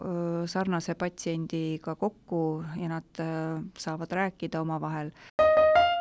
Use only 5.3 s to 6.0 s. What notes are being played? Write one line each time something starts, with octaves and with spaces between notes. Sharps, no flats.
D#5
D#5
F5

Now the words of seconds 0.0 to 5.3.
sarnase patsiendiga kokku ja nad saavad rääkida omavahel,